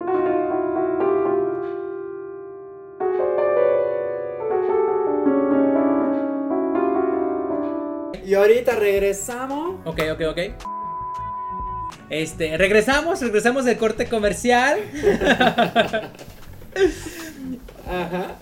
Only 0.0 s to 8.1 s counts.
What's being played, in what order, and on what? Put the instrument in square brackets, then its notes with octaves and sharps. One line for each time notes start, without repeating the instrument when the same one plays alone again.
[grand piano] F4
F#4
D#4 F4
D#4 F4
E4 F#4
E4 F#4
F4 G4
F4 G4
F#4 G#4
C5 D5
C5 D5
B4 C#5
A4
F#4 G#4
G4 A4
F#4 G#4
D4
C#4
C#4 D#4
D4 E4
C#4 D#4
E4 F#4
F4 G4
E4 F#4
D#4 F4
D4 E4